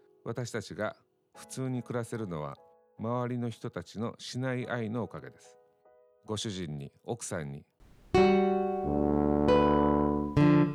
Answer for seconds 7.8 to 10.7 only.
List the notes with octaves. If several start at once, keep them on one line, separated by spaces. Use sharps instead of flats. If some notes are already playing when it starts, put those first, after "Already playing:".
G3 F#4
D2
B4
D3 F3